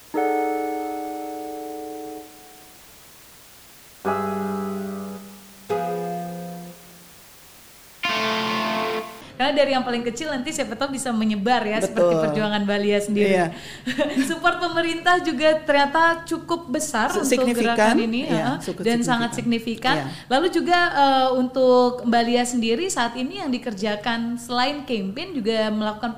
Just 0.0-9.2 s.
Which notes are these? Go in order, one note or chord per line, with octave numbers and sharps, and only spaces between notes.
D#4 G#4 A4 D5 F#5
G2 G#4 E5
F3 B3 G#4
A3 F4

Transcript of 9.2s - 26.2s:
karena dari yang paling kecil nanti siapa tahu bisa menyebar ya Betul. seperti perjuangan Mbak Lia sendiri Iya. support pemerintah juga ternyata cukup besar untuk Signifikan, gerakan ini iya, dan sangat signifikan Iya. Lalu juga eh, untuk Mbak Lia sendiri saat ini yang dikerjakan selain campaign juga melakukan